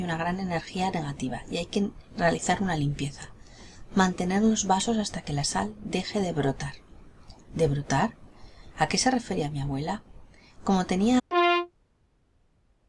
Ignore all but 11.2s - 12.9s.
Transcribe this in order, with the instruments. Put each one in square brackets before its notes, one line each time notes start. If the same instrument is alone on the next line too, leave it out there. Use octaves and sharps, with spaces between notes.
[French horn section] F4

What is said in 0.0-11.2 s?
una gran energía negativa y hay que realizar una limpieza. Mantener los vasos hasta que la sal deje de brotar. ¿De brotar? ¿A qué se refería mi abuela? Como tenía